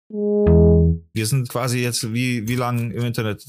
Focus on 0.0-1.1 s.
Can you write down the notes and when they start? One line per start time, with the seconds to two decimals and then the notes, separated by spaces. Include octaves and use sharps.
0.13 G#3
0.47 E2